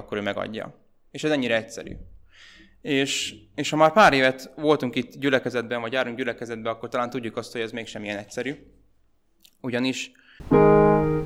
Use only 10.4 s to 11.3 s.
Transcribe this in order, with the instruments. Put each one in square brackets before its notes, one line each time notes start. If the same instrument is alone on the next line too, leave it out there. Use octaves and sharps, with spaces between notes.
[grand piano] D#3 G#4 A#4 [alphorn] G#3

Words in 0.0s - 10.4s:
akkor ő megadja. És ez ennyire egyszerű. És, és ha már pár évet voltunk itt gyülekezetben, vagy járunk gyülekezetbe, akkor talán tudjuk azt, hogy ez mégsem ilyen egyszerű. Ugyanis